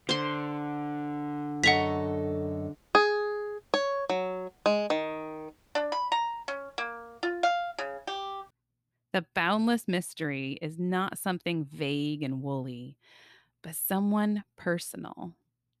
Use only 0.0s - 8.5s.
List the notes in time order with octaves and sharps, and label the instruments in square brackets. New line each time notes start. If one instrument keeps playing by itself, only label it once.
[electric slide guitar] D3 [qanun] C5 C6
[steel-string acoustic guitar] F#2 A4 D#5 [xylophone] F#5 B6 [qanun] A#5 C#6
[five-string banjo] G#4
C#5
F#3
G#3
D#3
[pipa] D4
B5
A#5
C#4
A#3
F4
F5
C#3
G4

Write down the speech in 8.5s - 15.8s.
The boundless mystery is not something vague and woolly, but someone personal.